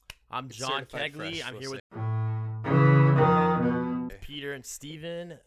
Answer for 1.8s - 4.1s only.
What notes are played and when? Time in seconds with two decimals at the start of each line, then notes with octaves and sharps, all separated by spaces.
1.91 A2
2.63 C#3 E3
3.14 F2 D#3
3.58 B2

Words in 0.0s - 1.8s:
I'm It's John Kegley. fresh, I'm we'll here say.